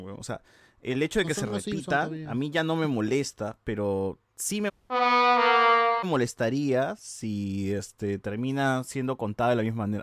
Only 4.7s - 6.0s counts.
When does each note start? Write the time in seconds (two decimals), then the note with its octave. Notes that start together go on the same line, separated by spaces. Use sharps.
4.91 B3
5.37 A#3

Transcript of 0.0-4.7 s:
güey. O sea, el hecho de que se repita, a mí ya no me molesta, pero sí me